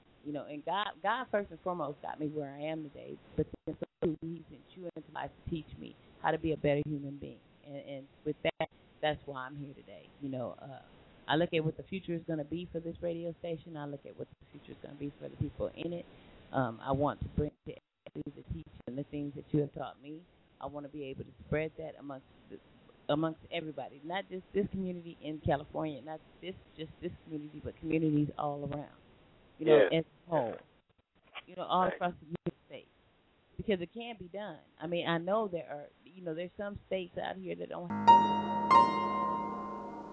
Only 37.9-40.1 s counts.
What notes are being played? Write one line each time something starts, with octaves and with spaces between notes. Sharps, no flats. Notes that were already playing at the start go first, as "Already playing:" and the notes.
Already playing: G#1
A#5
C6
A#5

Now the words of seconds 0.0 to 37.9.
you know, and God God first and foremost got me where I am today. But then so He sent you into life to teach me how to be a better human being. And, and with that, that's why I'm here today. You know, uh, I look at what the future is going to be for this radio station. I look at what the future is going to be for the people in it. Um, I want to bring to the teaching and the things that you have taught me. I want to be able to spread that amongst the, amongst everybody, not just this community in California, not this just this community, but communities all around. You know, Yes. as a whole. You know, all across the. Because it can be done. I mean, I know there are you know, there's some states out here that don't